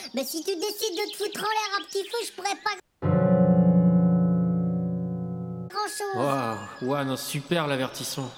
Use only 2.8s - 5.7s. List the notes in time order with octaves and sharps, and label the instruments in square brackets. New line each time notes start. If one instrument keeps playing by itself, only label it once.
[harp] F#2 B2 D3 F3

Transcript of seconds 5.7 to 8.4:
grand-chose. Waouh, waouh, non, super l'avertissement.